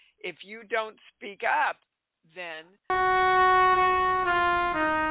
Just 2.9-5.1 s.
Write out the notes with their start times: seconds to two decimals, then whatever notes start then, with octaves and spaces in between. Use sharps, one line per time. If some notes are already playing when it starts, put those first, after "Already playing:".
Already playing: F#4
3.76 F#4
4.25 F4
4.74 D#4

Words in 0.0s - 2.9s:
If you don't speak up, then